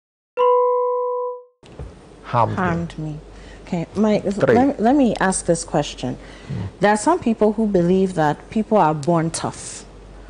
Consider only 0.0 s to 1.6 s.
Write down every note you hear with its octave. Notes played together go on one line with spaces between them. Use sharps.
B4 B5 C6